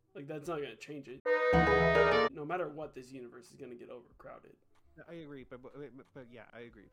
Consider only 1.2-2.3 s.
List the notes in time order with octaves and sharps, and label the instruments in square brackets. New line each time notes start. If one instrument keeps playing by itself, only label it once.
[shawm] D#4 [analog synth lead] B4
[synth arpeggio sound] D2 E3 [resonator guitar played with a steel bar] A#2 D#5 F#5 [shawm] D#4
[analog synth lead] E3 [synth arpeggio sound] G#4 [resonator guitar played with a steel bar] B4
[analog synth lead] E5
[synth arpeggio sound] G#4 F6 [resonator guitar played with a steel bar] A#4 [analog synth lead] D5
[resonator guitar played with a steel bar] A#2 [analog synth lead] A4 [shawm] D5